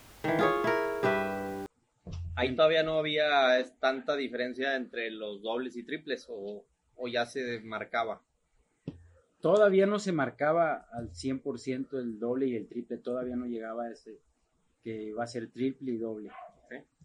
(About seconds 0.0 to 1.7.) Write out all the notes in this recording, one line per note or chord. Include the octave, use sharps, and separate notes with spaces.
D#3 E3
F4 G#4 C#5
E4 A#4
G2 G4 B4 E5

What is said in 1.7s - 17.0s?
Ahí todavía no había tanta diferencia entre los dobles y triples o, o ya se marcaba. Todavía no se marcaba al 100% el doble y el triple, todavía no llegaba a ese que va a ser triple y doble.